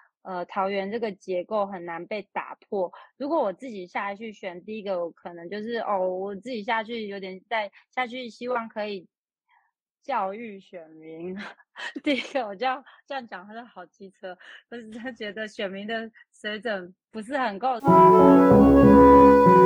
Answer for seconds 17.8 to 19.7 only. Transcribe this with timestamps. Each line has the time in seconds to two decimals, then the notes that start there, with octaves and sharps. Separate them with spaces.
17.83 C#4
17.87 F#3 E4
18.11 A4
18.19 C#4
18.28 C#5
18.34 B4
18.51 C#2
18.58 C#5
18.74 C#5
18.82 C#2 B4
19.13 C#4
19.46 F#3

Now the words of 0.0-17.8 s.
呃桃园这个结构很难被打破。如果我自己下去选，第一个我可能就是哦，我自己下去有点再下去，希望可以。教育选民，第一个我就要这样讲，他是好机车，就是他觉得选民的水准不是很够。